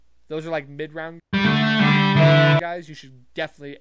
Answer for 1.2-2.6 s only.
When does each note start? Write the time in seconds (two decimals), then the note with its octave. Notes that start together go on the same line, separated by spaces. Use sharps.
1.34 G3
1.44 D3 A3
1.79 D3 G3
2.15 D3 E3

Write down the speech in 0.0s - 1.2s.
Those are like mid round